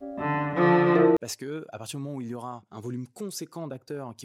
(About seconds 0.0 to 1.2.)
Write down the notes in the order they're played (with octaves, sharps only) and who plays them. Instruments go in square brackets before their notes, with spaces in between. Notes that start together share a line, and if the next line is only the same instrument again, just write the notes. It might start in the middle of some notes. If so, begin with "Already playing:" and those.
Already playing: [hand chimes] C#4 G4 D5 F5
[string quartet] D3
D3 F3
[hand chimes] E4 A#4 E5 A5